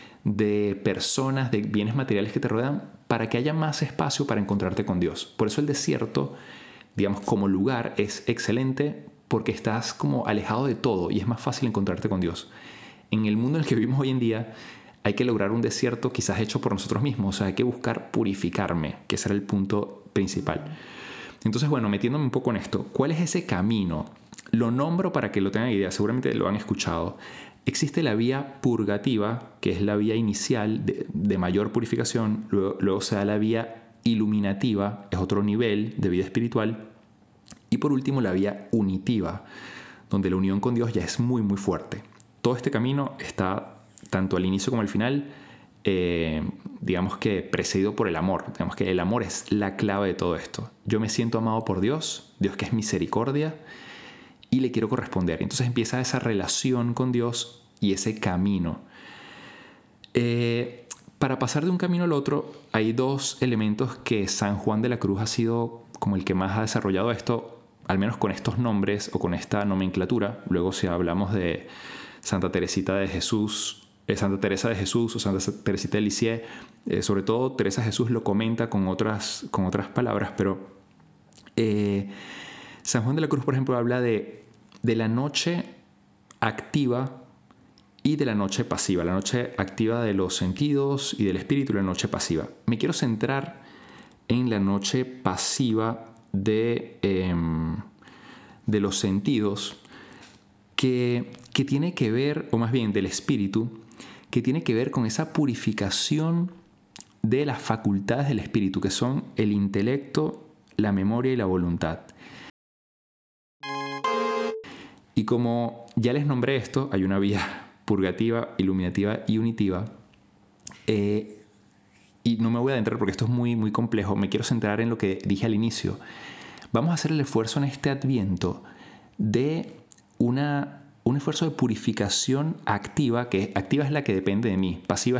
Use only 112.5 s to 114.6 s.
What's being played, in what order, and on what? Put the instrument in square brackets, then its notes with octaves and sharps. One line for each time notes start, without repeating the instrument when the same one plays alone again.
[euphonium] C#3 [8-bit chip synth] G#5 C6
[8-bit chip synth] A#3 G#4 C5 [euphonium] A4 [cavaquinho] C6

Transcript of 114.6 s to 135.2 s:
Y como ya les nombré esto, hay una vía purgativa, iluminativa y unitiva. Eh, y no me voy a adentrar porque esto es muy, muy complejo, me quiero centrar en lo que dije al inicio. Vamos a hacer el esfuerzo en este adviento de una un esfuerzo de purificación activa, que activa es la que depende de mí, pasiva